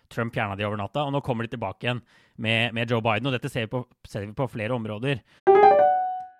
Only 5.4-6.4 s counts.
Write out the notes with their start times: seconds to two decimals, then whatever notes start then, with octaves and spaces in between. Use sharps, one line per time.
5.47 G4
5.55 G#4
5.63 G5
5.71 D5
5.79 F#5